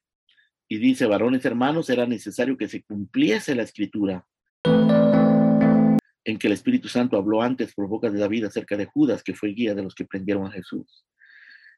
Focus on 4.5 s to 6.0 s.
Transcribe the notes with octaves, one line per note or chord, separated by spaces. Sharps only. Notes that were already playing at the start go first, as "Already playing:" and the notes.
E3 A3 C4 B4
D5
E3 A3 C4
E3 A3 C4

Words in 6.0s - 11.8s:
en que el Espíritu Santo habló antes por boca de David acerca de Judas, que fue guía de los que prendieron a Jesús.